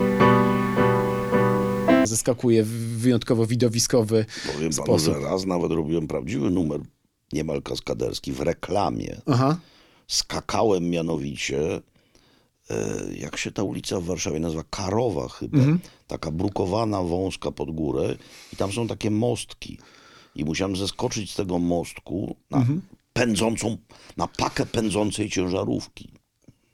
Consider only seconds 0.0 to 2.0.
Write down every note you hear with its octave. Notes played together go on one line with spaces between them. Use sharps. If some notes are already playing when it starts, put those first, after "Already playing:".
Already playing: B2 G3 B3
B2 G3 B3
B2 G3 B3
B2 G3 B3
C4 E4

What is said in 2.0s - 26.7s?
zeskakuje w wyjątkowo widowiskowy Powiem panu, sposób. że raz nawet robiłem prawdziwy numer, niemal kaskaderski, w reklamie. Aha. Skakałem mianowicie, jak się ta ulica w Warszawie nazywa, Karowa chyba, Mhm. taka brukowana, wąska pod górę i tam są takie mostki. I musiałem zeskoczyć z tego mostku na Mhm. pędzącą, na pakę pędzącej ciężarówki.